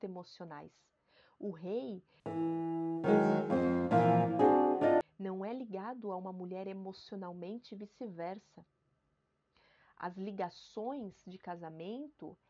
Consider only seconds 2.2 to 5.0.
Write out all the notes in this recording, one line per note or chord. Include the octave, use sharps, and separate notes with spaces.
E3
D#3 F#3 G#3
F2 C4
A#2 E3 F3 F5
C4 D4 F#4 G#4
D4 D#4 F4 D5 D#5